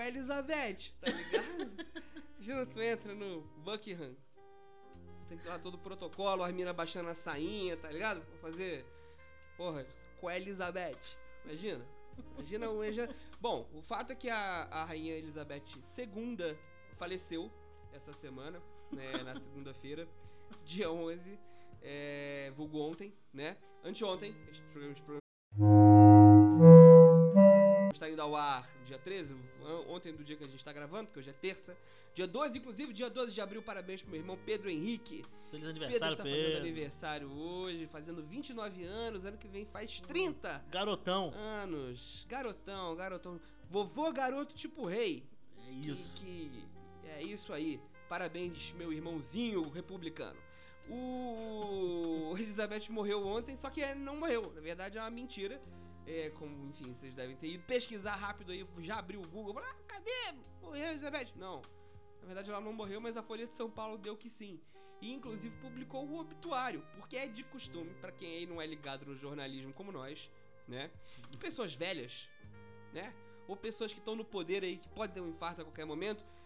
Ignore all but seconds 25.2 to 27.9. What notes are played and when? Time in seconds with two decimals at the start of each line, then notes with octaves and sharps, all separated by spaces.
25.55 G#2
26.54 E3
27.34 G3